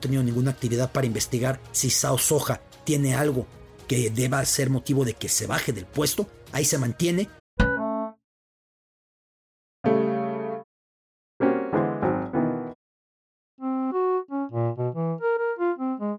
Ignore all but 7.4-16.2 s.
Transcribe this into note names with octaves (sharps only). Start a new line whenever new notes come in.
C#4 B4
A3
C#3 G3 A3
G3 A#3 C4 C#4 F#4
D3 E3 G#3 B3 E4 C5
G#1 F#3 C4
B2 D#3 E3 B3
C4
F#4
C#4
A#2
B2
E3
A#4
A#4
F4
C4
G#3